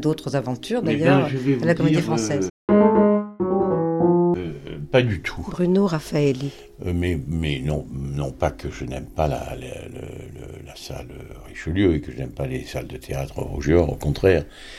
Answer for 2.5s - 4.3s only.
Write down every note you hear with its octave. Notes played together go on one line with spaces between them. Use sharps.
G#3
A3
G#3
F#3
G3
F#3
E3
F3